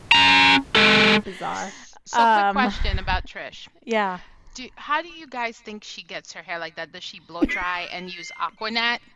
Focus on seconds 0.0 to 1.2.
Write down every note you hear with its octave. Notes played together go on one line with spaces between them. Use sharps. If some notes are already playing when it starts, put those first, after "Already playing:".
C#4 A#5
G#3 A4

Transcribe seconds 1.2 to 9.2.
bizarre. So quick um, question about Trish. Yeah. Do, how do you guys think she gets her hair like that? Does she blow dry and use Aquanet?